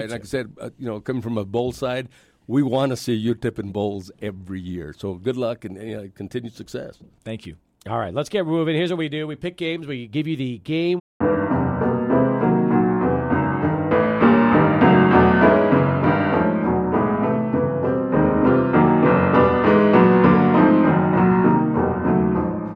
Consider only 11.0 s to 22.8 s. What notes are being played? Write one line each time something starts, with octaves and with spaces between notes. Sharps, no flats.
G#1 G2 E3
F#1 E2 C3
B2 G3 A#3
C3 E3 G#3 C4 E4
C3 D#3 F#3 A#3
B1 A#2 F#3
E2 C3 E3
G#1 F#2 C#3
G1 G2 D#3
A1 A2 E3
A#1 A#2 G3 A#3 C#4
A1 G2 D#3 G3
G#1 F#2 C#3 F#3 A3
E2 B2 F#3 A3 D4
G#2 E3 G#3 C#4 E4
F#1 F#2 C#3 E3
G#1 G2 D#3 G3
G#2 F3 A3 C#4
F1 E2 B2 F#3
B1 A2 E3 G#3 B3
C3 E3 A3
G1 F#2 C#3 E3
B2 G3 C4
F1 D#2 D#3 G#3 C4
C3 E3 G3 C4 F4
F#2 D#3 F#3 A#3 D4
F#1 F2 C#3 E3
E2 B2 G3 B3 D4
G#2 E3 G#3
A#2 F#3 B3 D4
G2 D3 F#3 A#3 D4
G#2 F3 A3 C4 D#4
F#1 F#2 D#3 F#3
C2 A#2 F#3
C3 D#3 G3 A#3 D#4
F#1 E2 B2 G3
D#2 C#3 F#3 A3
A1 G#2 F3